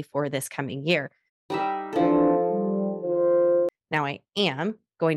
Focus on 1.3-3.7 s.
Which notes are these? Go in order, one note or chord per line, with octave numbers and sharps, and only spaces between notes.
G3 D#4 E5
E3 F3 C4 D4 A4
G3
D#3 F4 C5